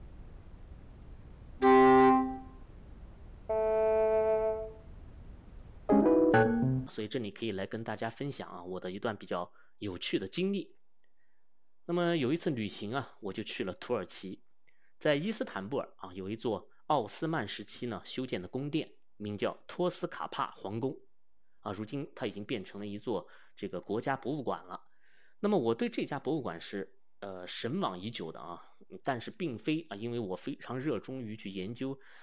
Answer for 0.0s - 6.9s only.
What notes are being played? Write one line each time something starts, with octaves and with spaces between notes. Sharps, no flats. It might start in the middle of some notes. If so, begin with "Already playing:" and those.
C4 G4
A3
G#3 C#4 D4 G4 G#4 D#5
D#4 E4 F#4 B4
A#2 A4 C#5 G5 F#6 G#6
A#3
C3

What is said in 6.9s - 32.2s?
所以这里可以来跟大家分享啊我的一段比较有趣的经历。那么有一次旅行啊，我就去了土耳其，在伊斯坦布尔啊有一座。奥斯曼时期呢修建的宫殿，名叫托斯卡帕皇宫，啊，如今它已经变成了一座这个国家博物馆了。那么我对这家博物馆是呃神往已久的啊，但是并非啊因为我非常热衷于去研究